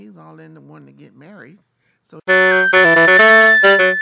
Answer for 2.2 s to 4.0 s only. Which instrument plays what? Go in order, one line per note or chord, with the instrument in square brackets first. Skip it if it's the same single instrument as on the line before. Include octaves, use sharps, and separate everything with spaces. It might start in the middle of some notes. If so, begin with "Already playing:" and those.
[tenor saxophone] F#3 [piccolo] A6
[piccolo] G6
[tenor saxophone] F#3 [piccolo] A6
[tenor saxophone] E3
E3
F#3
A3
G3
F#3